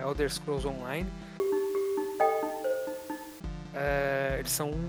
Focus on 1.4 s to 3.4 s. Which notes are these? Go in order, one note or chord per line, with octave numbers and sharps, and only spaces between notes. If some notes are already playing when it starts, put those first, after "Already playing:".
Already playing: G4
D#4
G4
D#4
A4 D#5 G5
D#4
C5
D#4
D#4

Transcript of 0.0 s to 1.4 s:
Elder Scrolls Online